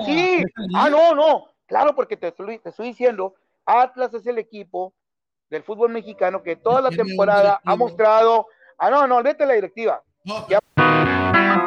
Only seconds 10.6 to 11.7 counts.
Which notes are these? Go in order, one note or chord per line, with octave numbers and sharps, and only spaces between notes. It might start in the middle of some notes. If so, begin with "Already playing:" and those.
D#3 B3 F4 F#4
F#2
G3 E4
F3 D#6